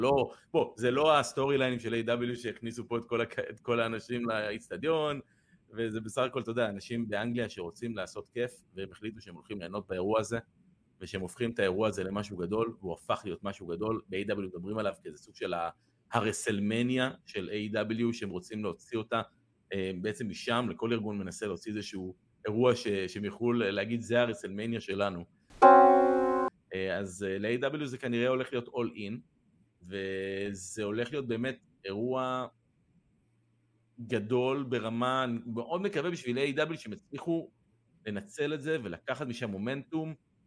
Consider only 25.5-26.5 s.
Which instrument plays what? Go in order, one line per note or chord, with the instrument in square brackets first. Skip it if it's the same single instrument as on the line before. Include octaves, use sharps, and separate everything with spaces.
[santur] C4 C#4 F#4 F#5